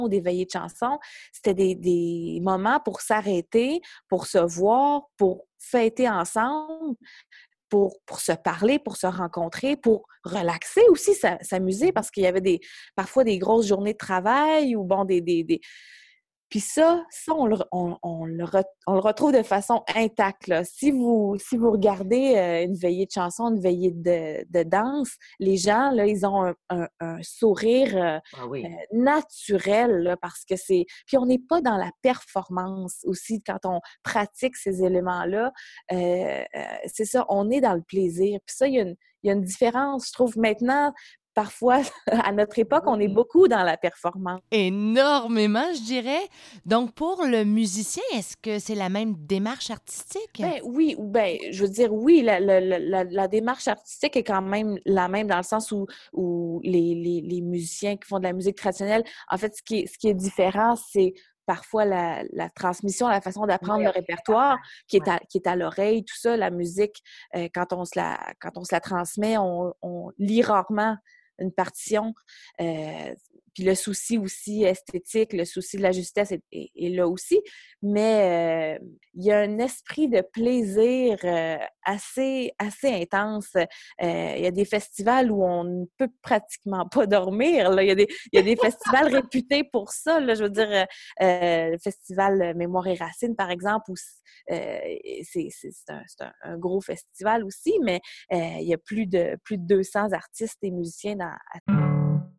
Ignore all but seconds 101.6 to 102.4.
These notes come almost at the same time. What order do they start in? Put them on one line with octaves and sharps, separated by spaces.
G3 D3 F#3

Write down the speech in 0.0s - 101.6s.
ou des veillées de chansons, c'était des, moments pour s'arrêter, pour se voir, pour fêter ensemble, pour, se parler, pour se rencontrer, pour relaxer aussi, s'amuser, parce qu'il y avait des, parfois des grosses journées de travail ou bon, des, Puis ça, ça on, le, on, le, retrouve de façon intacte. Là. Si, vous, si vous regardez euh, une veillée de chanson, une veillée de, de, danse, les gens, là, ils ont un, un, sourire euh, ah euh, naturel là, parce que c'est... Puis on n'est pas dans la performance aussi quand on pratique ces éléments-là. c'est ça, on est dans le plaisir. Puis ça, il y a une, il y a une différence, je trouve, maintenant parfois, à notre époque, on est beaucoup dans la performance. Énormément, je dirais. Donc, pour le musicien, est-ce que c'est la même démarche artistique? Ben, oui, ben, je veux dire, oui, la, la, la, démarche artistique est quand même la même dans le sens où, où les, les, les, musiciens qui font de la musique traditionnelle, en fait, ce qui est, ce qui est différent, c'est parfois la, la, transmission, la façon d'apprendre le répertoire qui est à, qui est à l'oreille, tout ça, la musique, euh, quand, on se la, quand on se la transmet, on, on lit rarement une partition. Euh, le souci aussi esthétique, le souci de la justesse est, là aussi. Mais euh, il y a un esprit de plaisir euh, assez, assez intense. il y a des festivals où on ne peut pratiquement pas dormir. Il, y a des, il y a des festivals réputés pour ça. Là. Je veux dire, le festival Mémoire et Racines, par exemple, où c'est un, un, gros festival aussi, mais il y a plus de, plus de 200 artistes et musiciens dans à